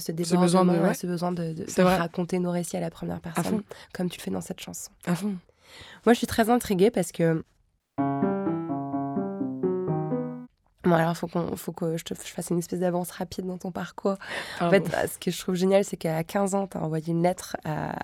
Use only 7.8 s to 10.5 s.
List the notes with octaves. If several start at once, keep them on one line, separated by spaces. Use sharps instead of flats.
C#3
G3
E3
C#3
C#3
G3
C3
F#3
D#3
B3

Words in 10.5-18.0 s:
Bon, alors, faut, qu'on, faut que je te je fasse une espèce d'avance rapide dans ton parcours. En fait, Pardon. ce que je trouve génial, c'est qu'à 15 ans, tu as envoyé une lettre à,